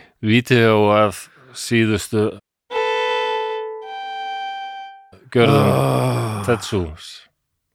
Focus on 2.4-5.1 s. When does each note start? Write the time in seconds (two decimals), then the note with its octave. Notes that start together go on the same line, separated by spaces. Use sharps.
2.72 A4 B4
3.85 G5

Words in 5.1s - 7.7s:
gjörðum oh, Tetsus